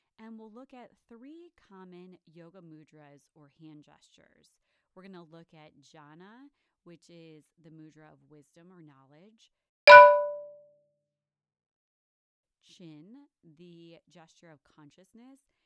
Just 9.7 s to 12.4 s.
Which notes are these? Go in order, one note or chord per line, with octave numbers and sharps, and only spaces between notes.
D5 B5 F#6